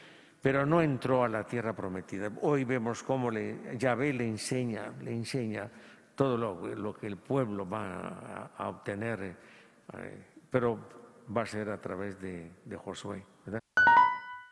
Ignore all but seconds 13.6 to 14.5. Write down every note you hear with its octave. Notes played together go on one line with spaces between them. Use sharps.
F#6
A#5
B5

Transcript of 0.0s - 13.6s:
pero no entró a la tierra prometida. Hoy vemos cómo le, Yahvé le enseña, le enseña todo lo, lo que el pueblo va a, obtener, eh, pero va a ser a través de, Josué.